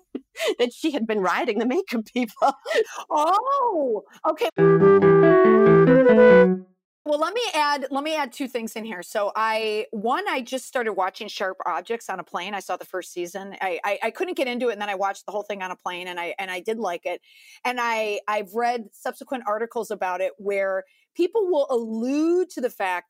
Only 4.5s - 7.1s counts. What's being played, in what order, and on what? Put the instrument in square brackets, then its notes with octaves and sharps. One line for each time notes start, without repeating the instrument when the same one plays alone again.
[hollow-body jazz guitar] E3 [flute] G4
[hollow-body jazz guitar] G2 [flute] G4
[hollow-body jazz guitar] E3 [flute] G4
[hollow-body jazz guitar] E4
[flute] F#4
[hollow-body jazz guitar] A3
[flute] G4
[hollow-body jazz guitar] E3
[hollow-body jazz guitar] C4 [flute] B4
[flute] C5
B4
[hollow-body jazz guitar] A3
[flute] B4
[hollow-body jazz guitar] F#3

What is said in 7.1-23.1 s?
Well, let me add. Let me add two things in here. So, I one, I just started watching Sharp Objects on a plane. I saw the first season. I, I I couldn't get into it, and then I watched the whole thing on a plane, and I and I did like it. And I I've read subsequent articles about it where people will allude to the fact